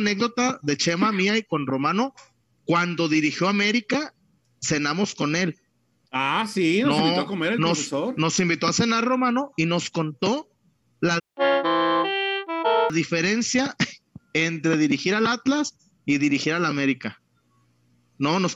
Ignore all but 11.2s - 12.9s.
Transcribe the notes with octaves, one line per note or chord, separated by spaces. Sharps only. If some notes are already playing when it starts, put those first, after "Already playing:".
C#4 F4
E3 C5
G4
E4
A4 A#4 E5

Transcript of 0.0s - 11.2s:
anécdota de Chema mía y con Romano. Cuando dirigió América, cenamos con él. Ah, sí, nos No, invitó a comer el nos, profesor. nos invitó a cenar Romano y nos contó la